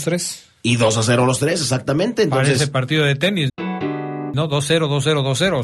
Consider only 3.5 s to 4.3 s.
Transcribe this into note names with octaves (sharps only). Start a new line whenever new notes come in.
E2 F#3 E4 A4 F#5 A5
D3 G#3 B3 D4 F#4 G4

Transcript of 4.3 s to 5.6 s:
¿no? 2-0, 2-0, 2-0. O